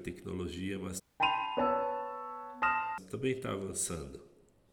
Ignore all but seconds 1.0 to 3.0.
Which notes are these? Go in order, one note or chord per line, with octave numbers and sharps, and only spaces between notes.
G5 A5 B5 C6 D#7 F7
B3 C#5 A5 E6
A5 C6 D#6 F6 A#6 E7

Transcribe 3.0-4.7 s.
também está avançando.